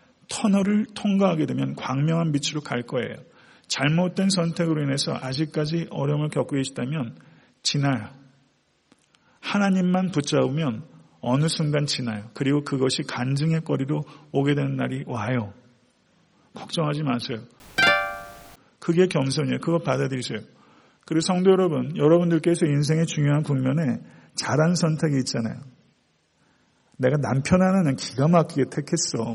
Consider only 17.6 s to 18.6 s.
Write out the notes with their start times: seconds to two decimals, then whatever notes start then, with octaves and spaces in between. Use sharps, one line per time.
17.78 G5
17.82 F5
17.87 D5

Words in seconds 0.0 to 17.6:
터널을 통과하게 되면 광명한 빛으로 갈 거예요. 잘못된 선택으로 인해서 아직까지 어려움을 겪고 계시다면 지나요. 하나님만 붙잡으면 어느 순간 지나요. 그리고 그것이 간증의 거리로 오게 되는 날이 와요. 걱정하지 마세요.